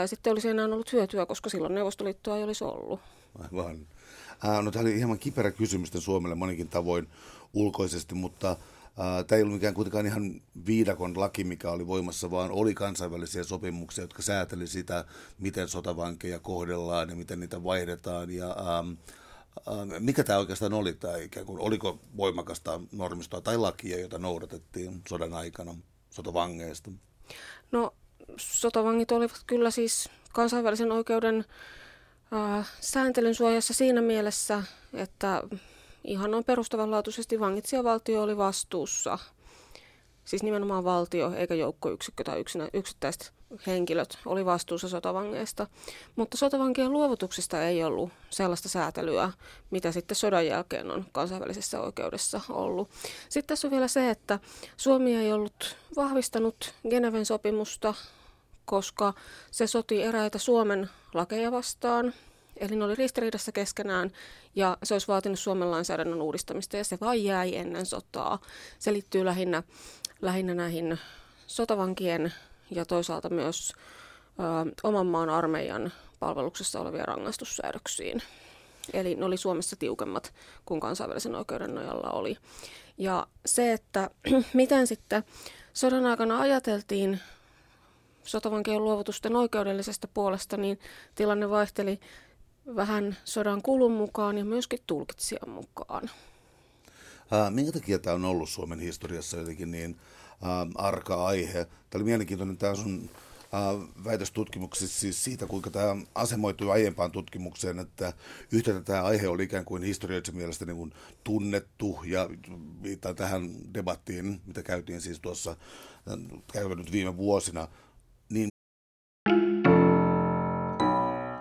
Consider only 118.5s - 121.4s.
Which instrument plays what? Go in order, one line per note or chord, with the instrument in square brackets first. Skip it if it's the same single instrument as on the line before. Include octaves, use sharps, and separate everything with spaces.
[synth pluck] G#3 E4 F4
[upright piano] F1 A4 [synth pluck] F3 C#4 F4
[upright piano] B1 [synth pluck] B5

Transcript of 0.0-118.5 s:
ei sitten olisi enää ollut hyötyä, koska silloin Neuvostoliittoa ei olisi ollut. Aivan. Äh, no, tämä oli hieman kiperä kysymys Suomelle monikin tavoin ulkoisesti, mutta Tämä ei ollut mikään kuitenkaan ihan viidakon laki, mikä oli voimassa, vaan oli kansainvälisiä sopimuksia, jotka sääteli sitä, miten sotavankeja kohdellaan ja miten niitä vaihdetaan. Ja, ähm, ähm, mikä tämä oikeastaan oli, tämä ikään kuin, oliko voimakasta normistoa tai lakia, jota noudatettiin sodan aikana sotavangeista? No, sotavangit olivat kyllä siis kansainvälisen oikeuden äh, sääntelyn suojassa siinä mielessä, että ihan noin perustavanlaatuisesti vangitsijavaltio oli vastuussa. Siis nimenomaan valtio eikä joukkoyksikkö tai yksinä, yksittäiset henkilöt oli vastuussa sotavangeista. Mutta sotavankien luovutuksista ei ollut sellaista säätelyä, mitä sitten sodan jälkeen on kansainvälisessä oikeudessa ollut. Sitten tässä on vielä se, että Suomi ei ollut vahvistanut Geneven sopimusta koska se soti eräitä Suomen lakeja vastaan, Eli ne oli ristiriidassa keskenään ja se olisi vaatinut Suomen lainsäädännön uudistamista ja se vain jäi ennen sotaa. Se liittyy lähinnä, lähinnä näihin sotavankien ja toisaalta myös ö, oman maan armeijan palveluksessa olevia rangaistussäädöksiin. Eli ne oli Suomessa tiukemmat kuin kansainvälisen oikeuden nojalla oli. Ja se, että miten sitten sodan aikana ajateltiin sotavankien luovutusten oikeudellisesta puolesta, niin tilanne vaihteli vähän sodan kulun mukaan ja myöskin tulkitsijan mukaan. Ää, minkä takia tämä on ollut Suomen historiassa jotenkin niin ää, arka aihe? Tämä oli mielenkiintoinen tämä sun väitöstutkimuksessa siis siitä, kuinka tämä asemoitui aiempaan tutkimukseen, että yhtä tämä aihe oli ikään kuin historiallisen mielestä niin kuin tunnettu ja viittaan tähän debattiin, mitä käytiin siis tuossa käynyt viime vuosina, niin